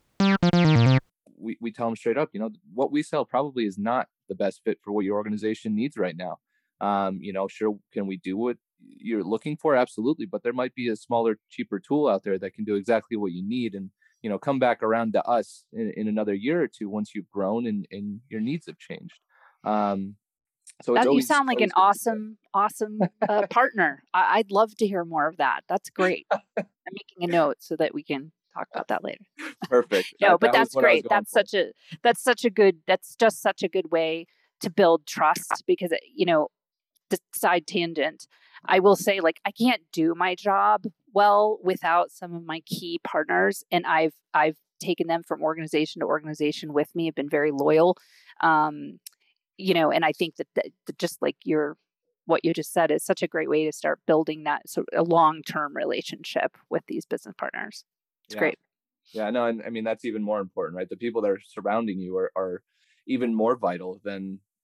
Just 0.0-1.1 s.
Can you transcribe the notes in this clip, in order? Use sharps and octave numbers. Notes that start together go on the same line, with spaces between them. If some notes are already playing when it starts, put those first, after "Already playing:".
G3
F3
F3
D#3
A#2
C3